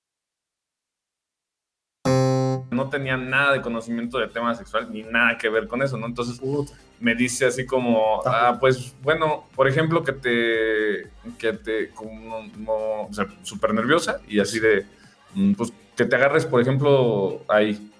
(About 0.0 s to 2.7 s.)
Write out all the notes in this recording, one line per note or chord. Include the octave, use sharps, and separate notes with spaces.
C3